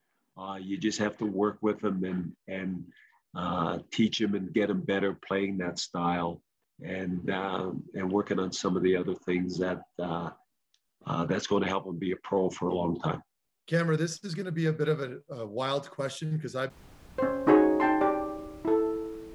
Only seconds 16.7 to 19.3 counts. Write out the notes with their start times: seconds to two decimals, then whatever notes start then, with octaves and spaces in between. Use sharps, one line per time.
17.18 C#4 C5
17.46 C#4 D#4 F#4 G#4 C#5 D#5
17.80 D#4 G5 A5 C6
18.01 G4 D5
18.65 E4 A4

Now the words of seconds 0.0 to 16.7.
Uh, you just have to work with him and and uh, teach him and get him better playing that style and um, and working on some of the other things that uh, uh, that's going to help him be a pro for a long time. Cameron, this is going to be a bit of a, a wild question because I've